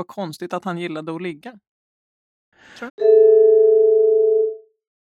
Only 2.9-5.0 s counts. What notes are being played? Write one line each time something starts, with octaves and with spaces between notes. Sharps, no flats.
G#4 A4 E5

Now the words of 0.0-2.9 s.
konstigt att han gillade att ligga? Tror